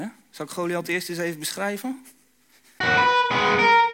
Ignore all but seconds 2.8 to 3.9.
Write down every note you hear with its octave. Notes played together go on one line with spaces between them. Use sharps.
D#2 F#4
B4
G#3 B3
A#4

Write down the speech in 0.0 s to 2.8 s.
Hè? Zal ik Goliath eerst eens even beschrijven?